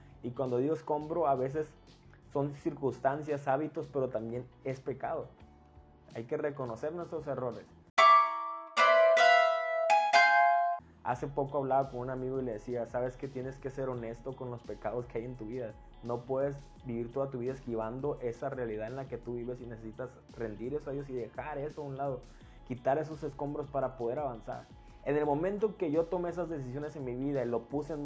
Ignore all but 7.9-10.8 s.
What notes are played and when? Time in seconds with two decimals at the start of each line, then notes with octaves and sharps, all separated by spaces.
7.98 E4 A#5 C#6 D6
8.77 E4 B4 C5 D5
9.17 B4 E5 F5
9.90 G#5
10.13 F5 G#5 C6 G6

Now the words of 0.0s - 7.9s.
y cuando digo escombro, a veces son circunstancias, hábitos, pero también es pecado. Hay que reconocer nuestros errores.